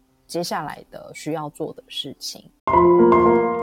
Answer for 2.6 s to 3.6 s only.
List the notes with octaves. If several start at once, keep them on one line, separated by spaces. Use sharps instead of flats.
C6
F3 B5
A#3
C6
A#3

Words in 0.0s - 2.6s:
接下来的需要做的事情。